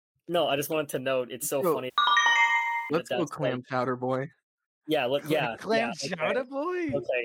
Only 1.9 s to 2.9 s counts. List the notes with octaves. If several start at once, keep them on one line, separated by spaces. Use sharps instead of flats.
D6
B5
A#6
A#5
C7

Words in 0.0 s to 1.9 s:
No, I just wanted to note it's so Go- funny